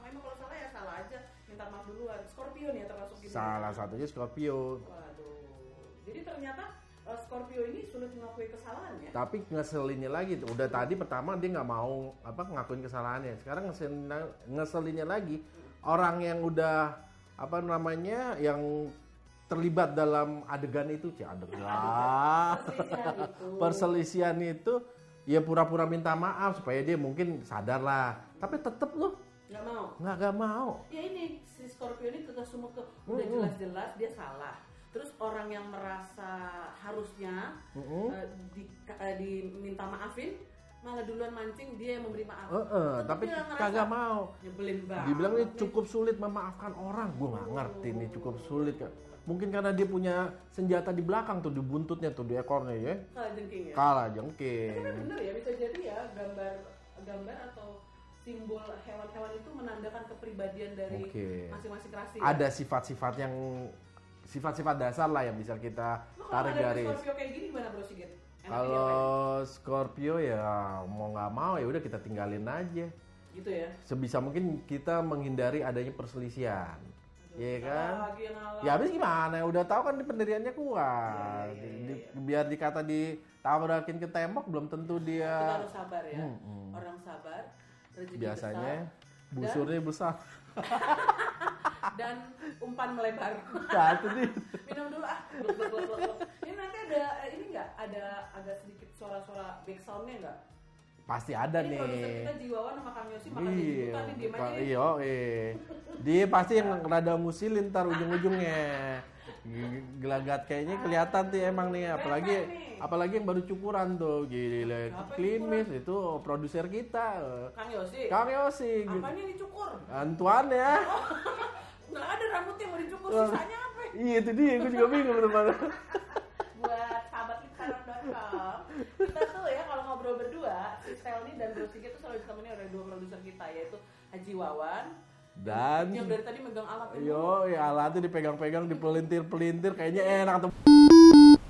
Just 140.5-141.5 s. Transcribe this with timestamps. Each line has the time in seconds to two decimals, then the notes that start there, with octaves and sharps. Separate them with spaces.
140.67 D4
140.90 E4
141.13 D4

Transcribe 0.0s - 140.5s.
Emang kalau salah ya salah aja, minta maaf duluan. Scorpio nih ya termasuk gitu. Salah satunya Scorpio. Waduh. Jadi ternyata eh, Scorpio ini sulit mengakui kesalahan ya. Tapi ngeselinnya lagi. Udah tadi pertama dia nggak mau apa ngakuin kesalahannya. Sekarang ngeselin, ngeselinnya lagi orang yang udah apa namanya yang terlibat dalam adegan itu, sih adegan. Perselisihan itu. Perselisihan itu ya pura-pura minta maaf supaya dia mungkin sadar lah. Tapi tetep loh Nggak mau. nggak gak mau. Ya ini si Scorpio ini kekeh sumeke udah Mm-mm. jelas-jelas dia salah. Terus orang yang merasa harusnya eh, di, eh, diminta maafin malah duluan mancing dia yang memberi maaf. Heeh, Tetep tapi kagak mau. Nyebelin banget. Dibilang ini cukup sulit memaafkan orang. Gue nggak ngerti nih cukup sulit. Kak. Mungkin karena dia punya senjata di belakang tuh di buntutnya tuh di ekornya ya. Kalah jengking ya. Kalah Tapi jengking. kan bener ya bisa jadi ya gambar gambar atau simbol hewan-hewan itu menandakan kepribadian dari masing-masing rasi. ya? Ada sifat-sifat yang sifat-sifat dasar lah yang bisa kita kalau tarik ada garis. Scorpio kayak gini gimana Bro Sigit? Kalau diapain? Scorpio ya mau nggak mau ya udah kita tinggalin aja. gitu ya. Sebisa mungkin kita menghindari adanya perselisihan. Iya kan? Lagi. Ya habis gimana? Udah tahu kan pendiriannya kuat. Iya, iya, Di- biar dikata ditabrakin ke tembok belum tentu Kita dia harus sabar ya. Hmm, hmm. Orang sabar, rezeki biasanya besar, busurnya besar. dan umpan melebar. Nah, itu dia. Minum dulu ah. Gluk, gluk, gluk. Ini nanti ada eh, ini enggak? Ada agak sedikit suara-suara back sound-nya enggak? Pasti ada Ini produser nih. kita Jiwawan sama Kang Yosi makan di Iya, sejuta nih diem aja iya, eh. Dia pasti yang rada musilin ntar ujung-ujungnya. Gelagat kayaknya kelihatan tuh emang nih, apalagi apalagi yang baru cukuran tuh, gila. Klimis itu produser kita. Kang Yosi. Kang Yosi, Apanya dicukur? Antuan ya. Nggak ada rambutnya mau dicukur, Oh. sisanya apa? Iya itu dia, gue juga bingung teman. Buat sahabat Instagram.com Kita tuh ya kalau ngobrol berdua Si Selny dan Bro Sigit tuh selalu ditemani oleh dua produser kita Yaitu Haji Wawan Dan Yang dari tadi megang alat ini yo, ya alatnya dipegang-pegang, dipelintir-pelintir, kayaknya enak tuh